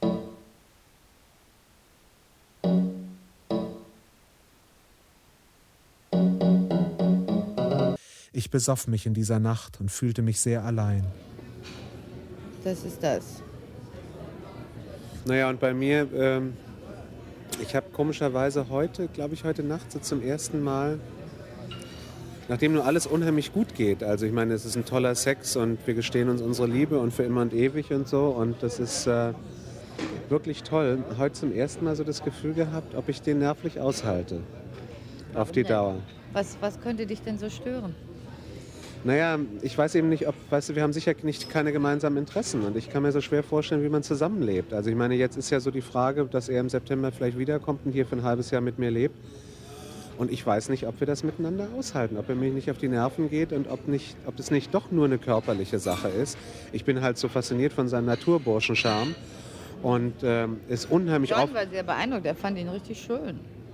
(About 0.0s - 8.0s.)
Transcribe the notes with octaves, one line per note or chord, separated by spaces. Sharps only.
A2
F#2
A2
F#2
F#2
E2
F#2
G#2
B2
C#3
B2